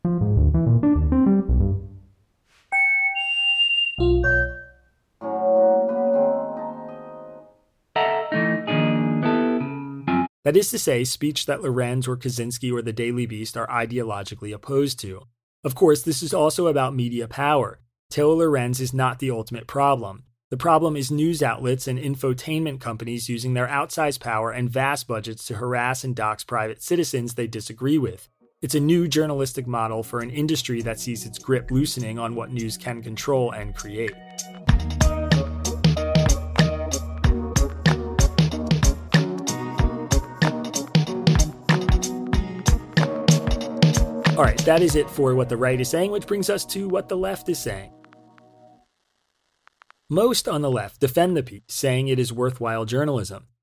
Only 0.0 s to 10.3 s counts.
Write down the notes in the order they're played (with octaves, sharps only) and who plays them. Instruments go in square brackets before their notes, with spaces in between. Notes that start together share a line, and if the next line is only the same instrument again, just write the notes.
[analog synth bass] F3
G#2
D2
E3
A#2
D4
D#2
C4
G3
B1
G2
[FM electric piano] G5 [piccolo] C#7
[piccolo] F7
[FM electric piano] B1 F4
[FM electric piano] B1 C#5 [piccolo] G6
[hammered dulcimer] A2 F#3 C#4
A#3 F#4
A#3 B3 B4 C#5
D#3 G#3 C4
D#4 A5
D#5
[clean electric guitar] A4 D#5 E5 F#5 A5 A#5
E3 A3 D#4
D#3 F3 A#3 D4 D#4 G#4
B3 E4 G4 A4
C#3
F#2 F3 C4 F4 G#5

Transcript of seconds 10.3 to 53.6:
That is to say, speech that Lorenz or Kaczynski or the Daily Beast are ideologically opposed to. Of course, this is also about media power. Taylor Lorenz is not the ultimate problem. The problem is news outlets and infotainment companies using their outsized power and vast budgets to harass and dox private citizens they disagree with. It's a new journalistic model for an industry that sees its grip loosening on what news can control and create. All right, that is it for what the right is saying, which brings us to what the left is saying. Most on the left defend the piece, saying it is worthwhile journalism.